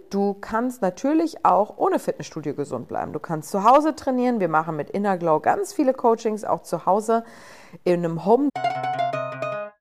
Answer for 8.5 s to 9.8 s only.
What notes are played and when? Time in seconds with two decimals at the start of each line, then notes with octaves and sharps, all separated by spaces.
8.55 C3 F#5
8.64 F5
8.70 F#5
8.75 C3
8.83 F#5
8.93 C3
8.99 F5
9.13 C3 D#5
9.32 C3
9.42 D#5
9.52 G#3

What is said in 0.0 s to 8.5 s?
du kannst natürlich auch ohne Fitnessstudio gesund bleiben. Du kannst zu Hause trainieren. Wir machen mit Inner Glow ganz viele Coachings auch zu Hause in einem Home